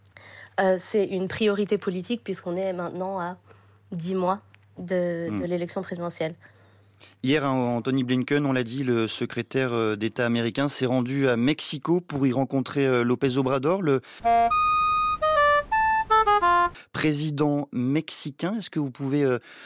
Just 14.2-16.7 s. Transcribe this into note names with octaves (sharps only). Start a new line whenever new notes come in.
A#3
D#6
D#5
D5
A5
A4
G#4
F4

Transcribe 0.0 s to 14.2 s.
c'est une priorité politique puisqu'on est maintenant à 10 mois de, de hmm. l'élection présidentielle. Hier, Anthony Blinken, on l'a dit, le secrétaire euh, d'État américain s'est rendu à Mexico pour y rencontrer euh, López Obrador, le